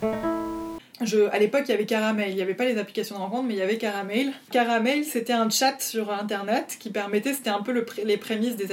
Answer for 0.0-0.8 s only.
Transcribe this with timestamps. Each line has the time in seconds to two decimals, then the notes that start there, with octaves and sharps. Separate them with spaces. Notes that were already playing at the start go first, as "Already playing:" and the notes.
0.02 A3
0.13 D#4
0.23 E4